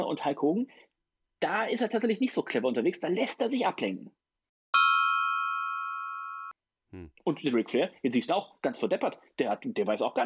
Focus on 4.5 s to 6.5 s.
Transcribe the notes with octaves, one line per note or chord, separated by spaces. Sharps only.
C#6 E6 F6 D#7 G7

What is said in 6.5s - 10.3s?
Hm. Und Ric Flair, jetzt siehst du auch ganz verdeppert, der, hat, der weiß auch gar